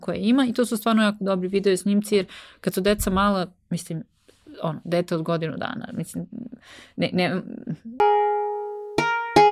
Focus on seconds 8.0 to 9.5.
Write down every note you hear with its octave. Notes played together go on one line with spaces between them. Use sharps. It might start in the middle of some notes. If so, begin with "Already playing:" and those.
Already playing: G#4 A#4
A#4
G#4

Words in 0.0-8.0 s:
koje ima. I to su stvarno jako dobri video snimci jer kad su deca mala, mislim, ono, dete od godinu dana, mislim, ne, ne,